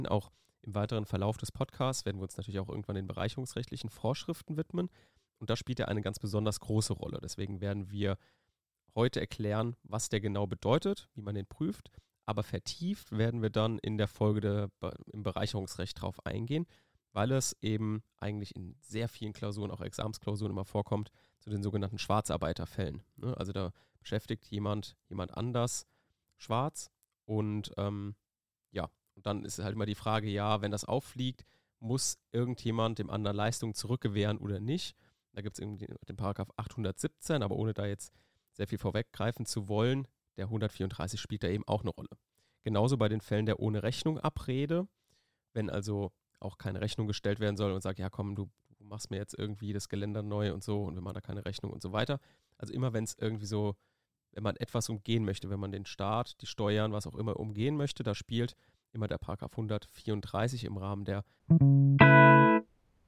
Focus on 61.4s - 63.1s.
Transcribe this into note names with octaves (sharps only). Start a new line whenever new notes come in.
E3
C#3
C#3 A3 E4 B4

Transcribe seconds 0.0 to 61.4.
Auch im weiteren Verlauf des Podcasts werden wir uns natürlich auch irgendwann den bereicherungsrechtlichen Vorschriften widmen. Und da spielt er eine ganz besonders große Rolle. Deswegen werden wir heute erklären, was der genau bedeutet, wie man den prüft. Aber vertieft werden wir dann in der Folge der, im Bereicherungsrecht drauf eingehen weil es eben eigentlich in sehr vielen Klausuren, auch Examsklausuren immer vorkommt, zu den sogenannten Schwarzarbeiterfällen. Ne? Also da beschäftigt jemand jemand anders schwarz und ähm, ja, und dann ist halt immer die Frage, ja, wenn das auffliegt, muss irgendjemand dem anderen Leistungen zurückgewähren oder nicht. Da gibt es den Paragraph 817, aber ohne da jetzt sehr viel vorweggreifen zu wollen, der 134 spielt da eben auch eine Rolle. Genauso bei den Fällen der ohne Rechnung Abrede, wenn also auch keine Rechnung gestellt werden soll und sagt, ja komm, du, du machst mir jetzt irgendwie das Geländer neu und so und wir machen da keine Rechnung und so weiter. Also immer wenn es irgendwie so, wenn man etwas umgehen möchte, wenn man den Staat, die Steuern, was auch immer umgehen möchte, da spielt immer der Paragraph 134 im Rahmen der